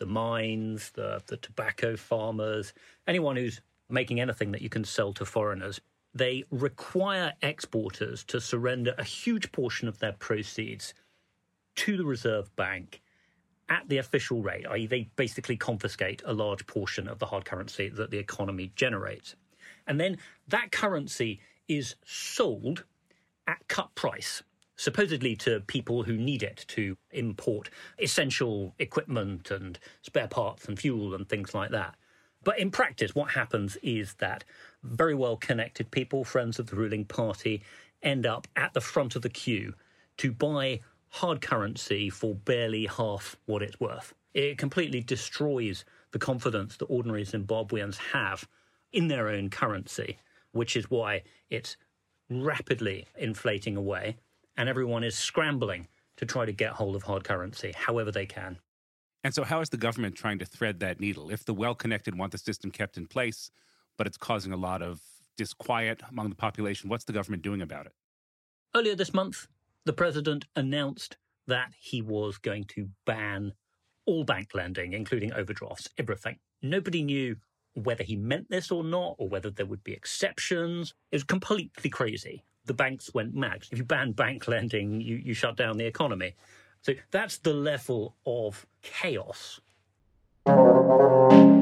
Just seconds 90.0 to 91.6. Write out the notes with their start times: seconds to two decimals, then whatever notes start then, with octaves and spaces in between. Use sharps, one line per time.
90.46 C#3 F3 G#3 C#4
90.56 C3
90.64 B2
90.72 C3
90.89 C3
90.98 C#3
91.07 C3
91.30 F3 G#3 C#4